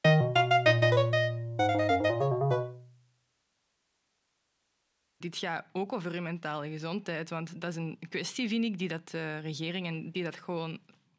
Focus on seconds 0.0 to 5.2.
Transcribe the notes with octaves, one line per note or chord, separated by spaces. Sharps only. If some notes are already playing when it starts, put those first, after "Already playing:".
D#3 D#5
B2
B2 F5
F5
A#2 D#5
A#2 D#5
B4
C#5
D#5
G#2 F#5
F5
G#2 D#5
F#2 F5
G#2 D#5
A#2
C#3 C#5
B2
C#3
B2 B4